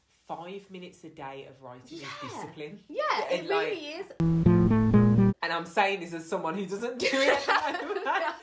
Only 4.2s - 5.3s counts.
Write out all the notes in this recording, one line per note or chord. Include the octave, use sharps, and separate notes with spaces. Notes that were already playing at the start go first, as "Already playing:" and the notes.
Already playing: E3
A2 F3
A3
A#2 G#3
G3